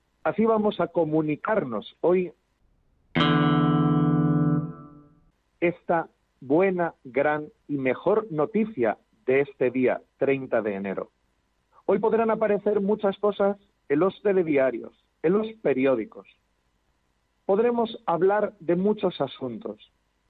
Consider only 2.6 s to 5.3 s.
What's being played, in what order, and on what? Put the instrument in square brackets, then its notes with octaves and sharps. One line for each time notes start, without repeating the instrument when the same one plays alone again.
[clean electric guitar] E2 D3